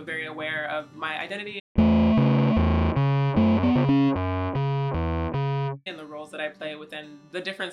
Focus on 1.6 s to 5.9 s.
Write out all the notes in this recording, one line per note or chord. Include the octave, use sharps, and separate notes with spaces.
E2 A3
C#3
E2
C#3
F#2 A3
B3
C#3
C#4
F#2
C#3
E2
C#3